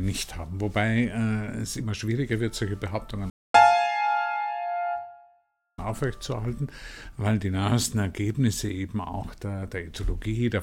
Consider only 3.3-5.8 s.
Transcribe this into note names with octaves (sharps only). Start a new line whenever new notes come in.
F5 G#5 A5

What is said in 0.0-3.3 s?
nicht haben. Wobei äh, es immer schwieriger wird, solche Behauptungen